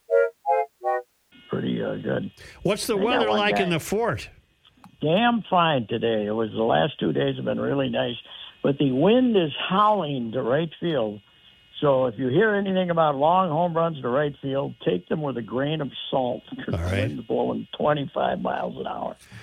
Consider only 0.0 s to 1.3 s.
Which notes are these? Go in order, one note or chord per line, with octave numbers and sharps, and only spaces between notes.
A#4 C#5 E5
A4 C5 F5 G#5
F#4 B4 D#5 G5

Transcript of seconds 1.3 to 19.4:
pretty uh, good. What's the They weather like guy. in the fort? Damn fine today. It was the last two days have been really nice, but the wind is howling to right field. So if you hear anything about long home runs to right field, take them with a grain of salt. 'cause All the wind's blowing 25 miles an hour.